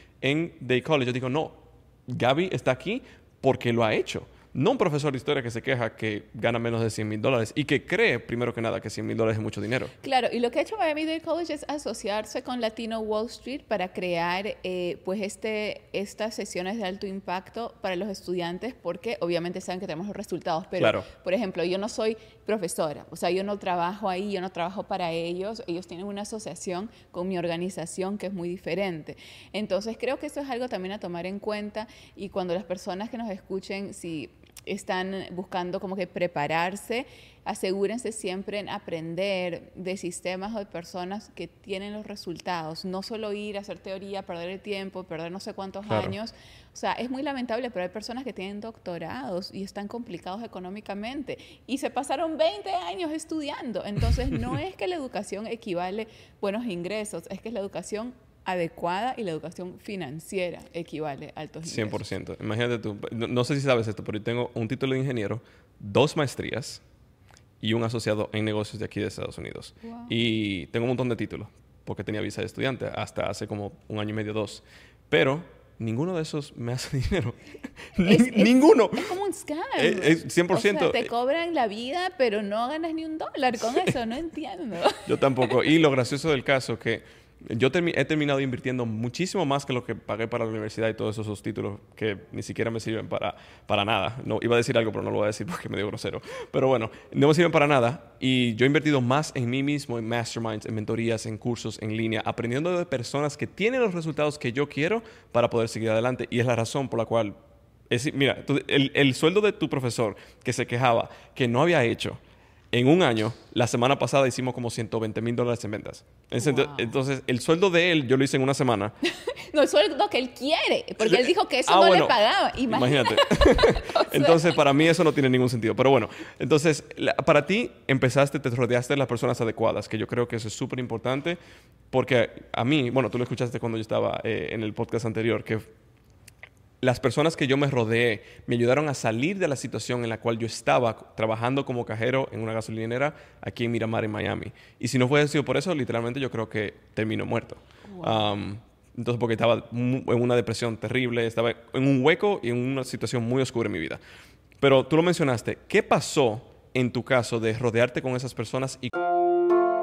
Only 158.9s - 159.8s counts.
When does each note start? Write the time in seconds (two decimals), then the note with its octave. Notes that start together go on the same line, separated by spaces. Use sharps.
158.93 F3 F5
159.49 A3 F4 A4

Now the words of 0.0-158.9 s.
en Day College, yo digo, no, Gaby está aquí porque lo ha hecho. No un profesor de historia que se queja que gana menos de 100 mil dólares y que cree, primero que nada, que 100 mil dólares es mucho dinero. Claro, y lo que ha hecho Miami Dade College es asociarse con Latino Wall Street para crear eh, pues este, estas sesiones de alto impacto para los estudiantes porque obviamente saben que tenemos los resultados, pero por ejemplo, yo no soy profesora, o sea, yo no trabajo ahí, yo no trabajo para ellos, ellos tienen una asociación con mi organización que es muy diferente. Entonces creo que eso es algo también a tomar en cuenta y cuando las personas que nos escuchen, si están buscando como que prepararse, asegúrense siempre en aprender de sistemas o de personas que tienen los resultados, no solo ir a hacer teoría, perder el tiempo, perder no sé cuántos años. O sea, es muy lamentable, pero hay personas que tienen doctorados y están complicados económicamente y se pasaron 20 años estudiando. Entonces, no es que la educación equivale buenos ingresos, es que la educación adecuada y la educación financiera equivale a altos ingresos. 100%. Imagínate tú, no, sé si sabes esto, pero yo tengo un título de ingeniero, dos maestrías y un asociado en negocios de aquí de Estados Unidos. Y tengo un montón de títulos, porque tenía visa de estudiante hasta hace como un año y medio, dos. Pero ninguno de esos me hace dinero. ninguno. Es como un scam. Es, 100%. O sea, te cobran la vida, pero no ganas ni un dólar con eso. No entiendo. Yo tampoco. Y lo gracioso del caso que yo he terminado invirtiendo muchísimo más que lo que pagué para la universidad y todos esos títulos que ni siquiera me sirven para, para nada. No, iba a decir algo, pero no lo voy a decir porque me dio grosero. Pero bueno, no me sirven para nada. Y yo he invertido más en mí mismo, en masterminds, en mentorías, en cursos en línea, aprendiendo de personas que tienen los resultados que yo quiero para poder seguir adelante. Y es la razón por la cual... Mira, el sueldo de tu profesor que se quejaba que no había hecho en un año, la semana pasada hicimos como 120 mil dólares en ventas. Entonces, el sueldo de él yo lo hice en una semana. no, el sueldo que él quiere, porque él dijo que eso ah, no le pagaba. Imagínate. entonces, para mí eso no tiene ningún sentido. Pero bueno, entonces, para ti empezaste, te rodeaste de las personas adecuadas, que yo creo que eso es súper importante, porque a mí, bueno, tú lo escuchaste cuando yo estaba eh, en el podcast anterior, que las personas que yo me rodeé me ayudaron a salir de la situación en la cual yo estaba trabajando como cajero en una gasolinera aquí en Miramar, en Miami. Y si no fuese sido por eso, literalmente yo creo que termino muerto. entonces, porque estaba en una depresión terrible, estaba en un hueco y en una situación muy oscura en mi vida. Pero tú lo mencionaste, ¿qué pasó en tu caso de rodearte con esas personas y